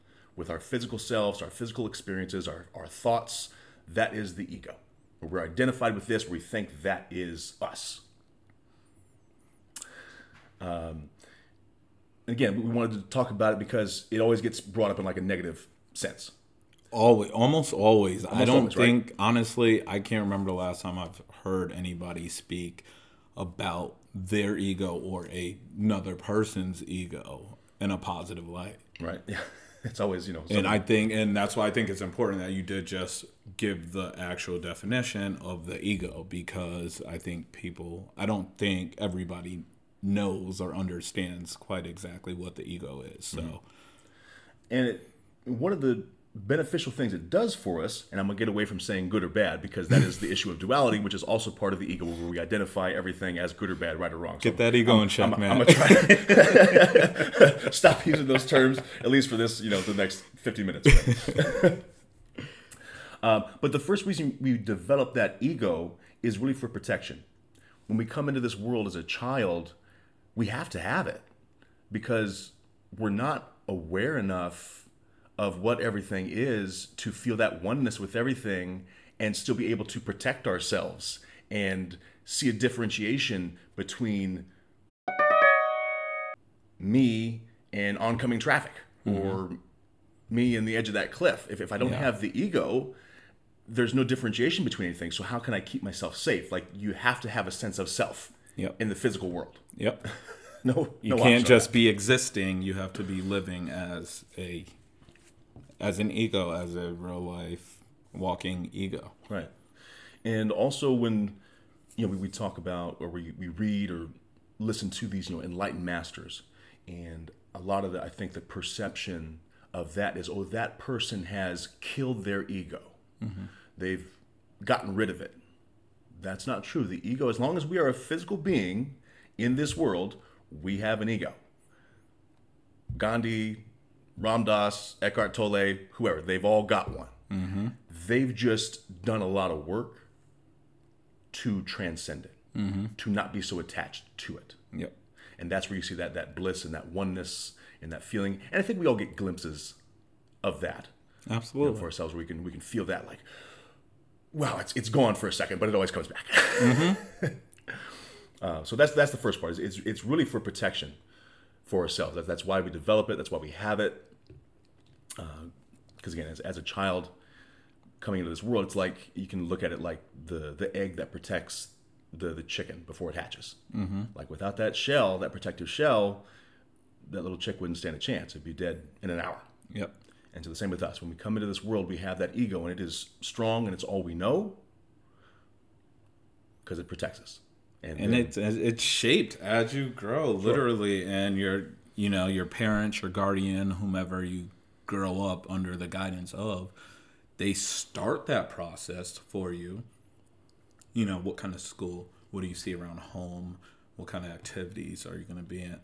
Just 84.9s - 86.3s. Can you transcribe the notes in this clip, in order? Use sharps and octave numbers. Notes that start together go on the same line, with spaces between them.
F#5
D5
D#5
C#5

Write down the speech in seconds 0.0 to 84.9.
with our physical selves, our physical experiences, our, our thoughts. That is the ego. We're identified with this, we think that is us. Um, again, we wanted to talk about it because it always gets brought up in like a negative sense. Always, almost always. I don't always, right? think, honestly, I can't remember the last time I've heard anybody speak about their ego or a, another person's ego in a positive light. Right? Yeah. It's always, you know, And I think, and that's why I think it's important that you did just give the actual definition of the ego because I think people, I don't think everybody knows or understands quite exactly what the ego is. So, and it, one of the beneficial things it does for us, and I'm gonna get away from saying good or bad because that is the issue of duality, which is also part of the ego, where we identify everything as good or bad, right or wrong. Get that ego in check, I'm, man. I'm gonna try stop using those terms at least for this, you know, the next 50 minutes. uh, but the first reason we develop that ego is really for protection. When we come into this world as a child, we have to have it because we're not aware enough of what everything is to feel that oneness with everything and still be able to protect ourselves and see a differentiation between